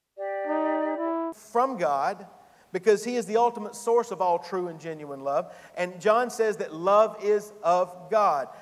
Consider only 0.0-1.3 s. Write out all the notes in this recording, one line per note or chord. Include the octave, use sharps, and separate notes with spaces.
G4 D5
D#4
E4